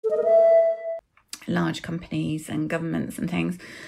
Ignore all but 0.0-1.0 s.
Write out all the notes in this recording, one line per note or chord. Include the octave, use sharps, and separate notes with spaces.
A4
D#5
A#4
E5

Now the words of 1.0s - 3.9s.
large companies and governments and things